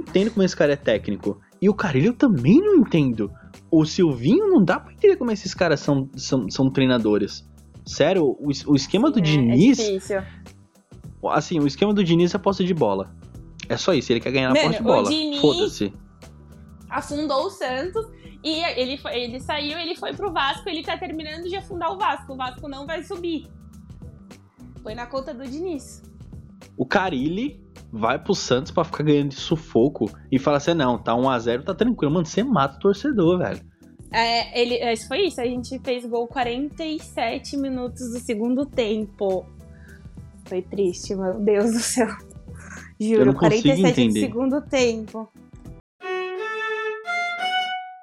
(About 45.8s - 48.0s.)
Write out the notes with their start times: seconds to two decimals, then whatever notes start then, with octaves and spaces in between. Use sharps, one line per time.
46.02 F#4
46.37 A4
47.05 F5
47.39 F#5